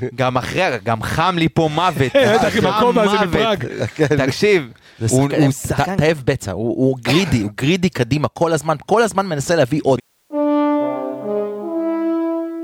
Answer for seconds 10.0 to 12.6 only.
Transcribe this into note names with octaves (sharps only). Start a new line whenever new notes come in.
D4
C3
G#3
E4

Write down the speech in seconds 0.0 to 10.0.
גם אחרי, גם חם לי פה מוות. אה, בטח עם חם הכובע הזה מוות. מפראג. תקשיב, הוא. תאב בצע, הוא הוא גרידי, הוא גרידי קדימה כל הזמן, כל הזמן מנסה להביא עוד